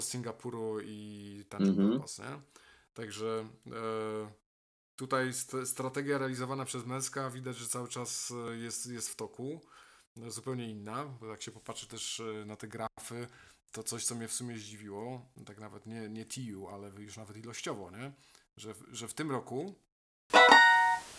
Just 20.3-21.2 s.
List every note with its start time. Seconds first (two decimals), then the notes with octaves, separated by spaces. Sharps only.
20.34 B4 E5 F#5 B5
20.49 F#5 A#5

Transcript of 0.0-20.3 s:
Singapuru i Tanjung mm -hmm. nie? Także tutaj strategia realizowana przez Męska widać, że cały czas jest, jest w toku. Zupełnie inna, bo jak się popatrzy też na te grafy, to coś, co mnie w sumie zdziwiło, tak nawet nie, nie TU, ale już nawet ilościowo, nie? Że, że w tym roku